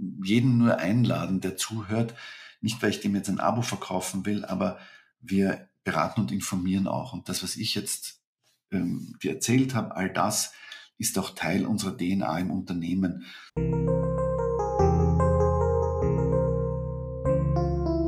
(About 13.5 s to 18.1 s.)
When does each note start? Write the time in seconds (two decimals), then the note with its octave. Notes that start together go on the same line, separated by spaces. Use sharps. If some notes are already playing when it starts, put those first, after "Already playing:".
13.57 C2 C3 E3 A#4
13.73 A#4
13.87 C5
14.03 C5
14.18 C5
14.38 A#4
14.59 G#4
14.79 E2 C3 E3 G4
15.00 G#4
15.20 C5
15.40 G#4
15.61 A#4
15.82 G#4
16.02 C#2 C3 E3 G#4
16.18 A#4
16.32 C5
16.48 A#4
17.25 C#2 C#3 E3 C5
17.56 F4
17.86 E4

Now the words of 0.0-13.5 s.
jeden nur einladen, der zuhört. Nicht, weil ich dem jetzt ein Abo verkaufen will, aber wir beraten und informieren auch. Und das, was ich jetzt ähm, dir erzählt habe, all das ist auch Teil unserer DNA im Unternehmen.